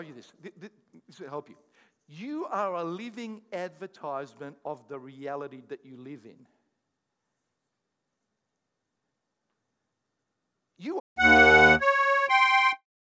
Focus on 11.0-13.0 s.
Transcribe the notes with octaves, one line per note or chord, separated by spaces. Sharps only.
D#2 F#5
C#5
G5 C6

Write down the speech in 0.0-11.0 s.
you this. This will help you. You are a living advertisement of the reality that you live in. You